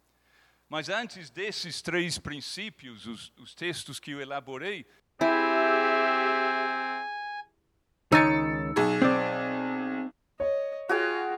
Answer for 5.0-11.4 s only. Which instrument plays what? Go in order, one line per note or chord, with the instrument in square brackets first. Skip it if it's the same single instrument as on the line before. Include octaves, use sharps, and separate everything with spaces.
[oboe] C4 [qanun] E4 [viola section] G4 G#4 E5 [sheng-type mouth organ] G#5
[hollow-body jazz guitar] C#2 D#3 C#5 [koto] D#4 G#5 [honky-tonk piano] E6 A6 C#7
[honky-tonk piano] B1 G#4
[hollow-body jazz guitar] C4 D5
[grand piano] C#5 [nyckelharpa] D#5
[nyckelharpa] F4 [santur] F#4 G#4 G5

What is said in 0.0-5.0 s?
Mas antes desses três princípios, os, os textos que eu elaborei,